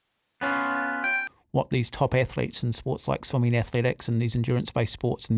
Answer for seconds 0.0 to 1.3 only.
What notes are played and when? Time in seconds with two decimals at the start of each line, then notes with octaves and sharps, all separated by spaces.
0.41 B3 C#4 F4
1.04 G5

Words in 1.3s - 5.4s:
what these top athletes in sports like swimming athletics and these endurance based sports and